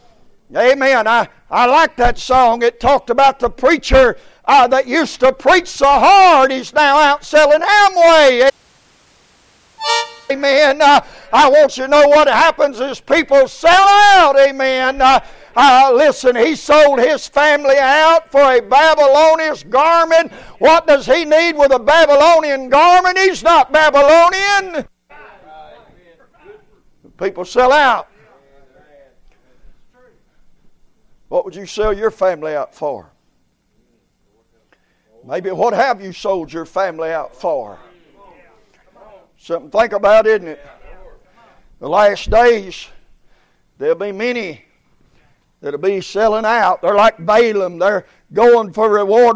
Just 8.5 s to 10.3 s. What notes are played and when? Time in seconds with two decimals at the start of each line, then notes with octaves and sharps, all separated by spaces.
9.80 A5
9.84 D5
9.88 A#4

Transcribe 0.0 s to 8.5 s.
Amen. I, I like that song. It talked about the preacher uh, that used to preach so hard, he's now out selling Amway.